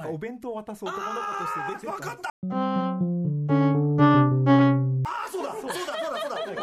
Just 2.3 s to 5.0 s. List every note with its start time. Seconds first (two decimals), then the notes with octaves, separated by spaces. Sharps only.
2.43 F#3
2.52 G3 C4
2.76 F#3
3.01 F3
3.25 D3
3.49 D3 C#4
3.75 D3
3.99 C#3 D4
4.14 C3
4.31 C3
4.47 C#4